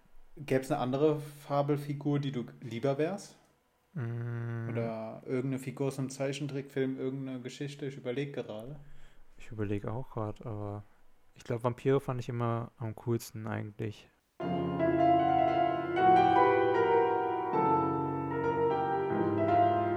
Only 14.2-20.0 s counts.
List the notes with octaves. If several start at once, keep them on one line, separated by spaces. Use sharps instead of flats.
F2 C#3 F3 F4 F5
E4 E5
F4 F5
F#5
F5
E5
F4 F5
A2 F3 F#4 F#5
G4 G5
B4 B5
A#4 A#5
F#2 C#3 E3 A4 A5
A#4 A#5
A#4 A#5
G4 G5
G#2 E3
E5
F4 F5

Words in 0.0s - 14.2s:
gäbe es eine andere Fabelfigur, die du lieber wärst? Mm. Oder irgendeine Figur aus einem Zeichentrickfilm, irgendeine Geschichte. Ich überlege gerade. Ich überlege auch gerade, aber ich glaube, Vampire fand ich immer am coolsten eigentlich.